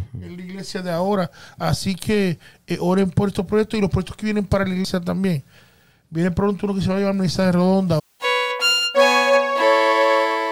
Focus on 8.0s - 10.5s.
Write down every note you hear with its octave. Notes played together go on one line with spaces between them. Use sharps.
B4 C#5
F6
B3 C#5 G#5
E4 A4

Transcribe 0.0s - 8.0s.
Es la iglesia de ahora. Así que eh, oren por estos proyectos y los proyectos que vienen para la iglesia también. Viene pronto uno que se va a llamar Mesa de Redonda.